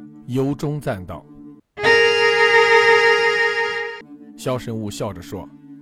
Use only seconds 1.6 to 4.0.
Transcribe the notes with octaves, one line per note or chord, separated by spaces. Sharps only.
G#4 A#4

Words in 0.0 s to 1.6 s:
由衷赞道。